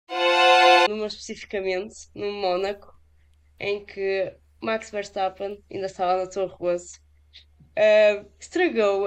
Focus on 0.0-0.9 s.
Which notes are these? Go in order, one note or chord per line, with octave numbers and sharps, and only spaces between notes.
F4 C5 F#5 A5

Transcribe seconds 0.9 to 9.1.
de uma especificamente no Mónaco, em que Max Verstappen ainda estava na Torre Rosso ah, estragou